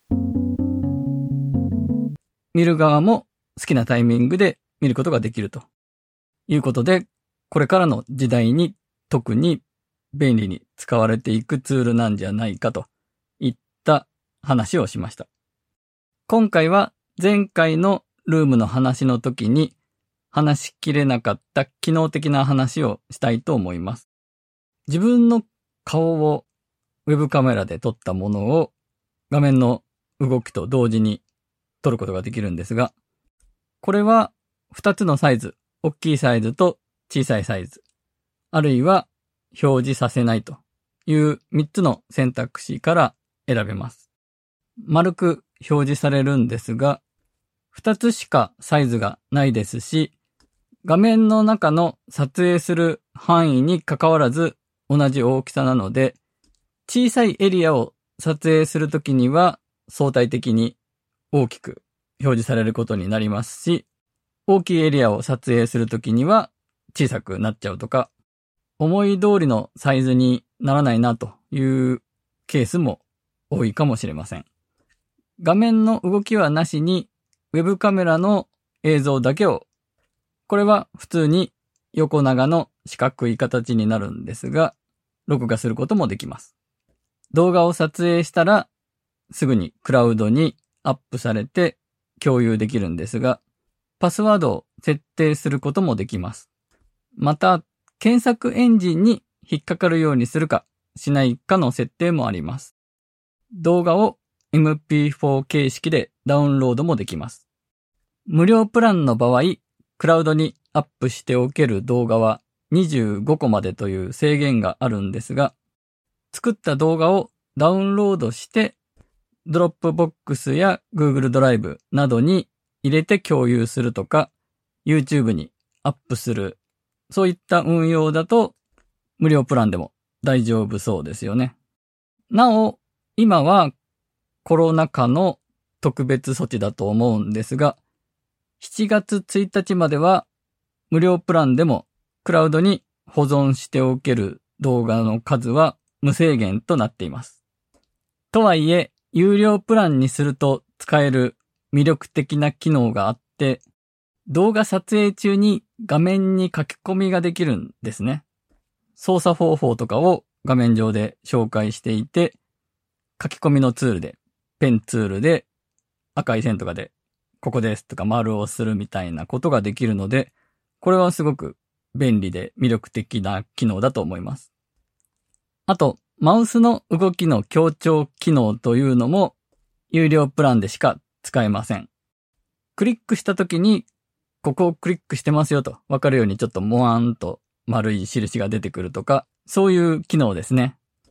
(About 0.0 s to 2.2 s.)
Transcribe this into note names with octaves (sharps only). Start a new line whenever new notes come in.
F#2 A#3 C4
F#2 B3 C#4
F#2 C4 D4
C#3 B3 C#4
C#3
C#3
F#2 A#3 C4
A3 B3
D3
A3 B3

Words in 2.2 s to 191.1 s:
見る側も好きなタイミングで見ることができるということで、これからの時代に特に便利に使われていくツールなんじゃないかといった話をしました。今回は前回のルームの話の時に話しきれなかった機能的な話をしたいと思います。自分の顔をウェブカメラで撮ったものを画面の動きと同時に撮ることができるんですが、これは 2つのサイズ、大きいサイズと 小さいサイズ、あるいは表示させないと いう3つの選択肢から 選べます。丸く表示されるんですが、2つしかサイズがないですし、画面の中の撮影する範囲に関わらず同じ大きさなので、小さいエリアを撮影するときには相対的に大きく表示されることになりますし、大きいエリアを撮影するときには小さくなっちゃうとか、思い通りのサイズにならないなというケースも多いかもしれません。画面の動きはなしに、ウェブカメラの映像だけを、これは普通に横長の四角い形になるんですが、録画することもできます。動画を撮影したら、すぐにクラウドにアップされて共有できるんですが、パスワードを設定することもできます。また、検索エンジンに引っかかるようにするか、しないかの設定もあります。動画を MP4 形式でダウンロードもできます。無料プランの場合、クラウドにアップしておける動画は 25個までという制限があるんですが、作った動画をダウンロードして、Dropbox や Google ドライブなどに 入れて共有するとか、YouTube に アップする、そういった運用だと無料プランでも大丈夫そうですよね。なお、今はコロナ禍の特別措置だと思うんですが、7月1日までは 無料プランでもクラウドに保存しておける動画の数は無制限となっています。とはいえ、有料プランにすると使える魅力的な機能があって、動画撮影中に画面に書き込みができるんですね。操作方法とかを画面上で紹介していて、書き込みのツールで、ペンツールで赤い線とかで、ここですとか丸をするみたいなことができるので、これはすごく便利で魅力的な機能だと思います。あと、マウスの動きの強調機能というのも、有料プランでしか使えません。クリックした時に、ここをクリックしてますよとわかるようにちょっとモワーンと丸い印が出てくるとか、そういう機能ですね。